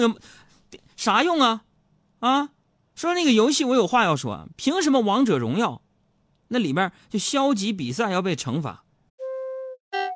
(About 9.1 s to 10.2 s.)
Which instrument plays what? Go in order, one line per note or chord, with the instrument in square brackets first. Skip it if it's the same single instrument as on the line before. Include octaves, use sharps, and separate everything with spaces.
[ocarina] C5
[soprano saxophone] G4 [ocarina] F#5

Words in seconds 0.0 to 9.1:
有啥用啊？啊？说那个游戏，我有话要说，凭什么王者荣耀？那里面就消极比赛要被惩罚，